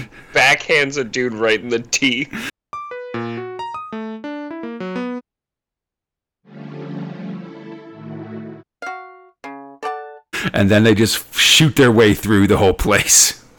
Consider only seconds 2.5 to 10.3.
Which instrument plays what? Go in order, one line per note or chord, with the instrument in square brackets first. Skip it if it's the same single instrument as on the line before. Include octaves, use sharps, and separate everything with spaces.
[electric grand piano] D6
B4
A#2
F#4
A#5
D#6
A3
D4
E4
A#3
F#3
B3
[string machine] D3 F3 G3 A3 C#4
E4 A4
A2 D#3 A3 E4 F#4
[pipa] F#4 F5
C#3
A4 D5 F#5 A5